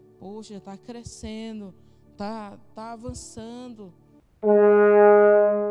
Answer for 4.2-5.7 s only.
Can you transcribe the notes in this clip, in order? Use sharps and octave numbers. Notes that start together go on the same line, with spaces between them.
G#3